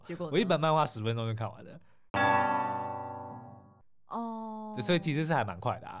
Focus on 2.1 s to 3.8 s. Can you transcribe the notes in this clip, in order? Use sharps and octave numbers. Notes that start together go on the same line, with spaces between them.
G2 B2 C#4 A5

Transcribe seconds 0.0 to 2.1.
结果我一本漫画十分钟就看完了。